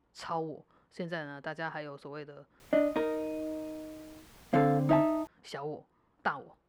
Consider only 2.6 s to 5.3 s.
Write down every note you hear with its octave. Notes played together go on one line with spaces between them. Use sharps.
D4 D#5
D#4 A#4
D3 C4 A4 F5
D#4 E5 A5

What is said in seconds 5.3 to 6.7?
小我、大我。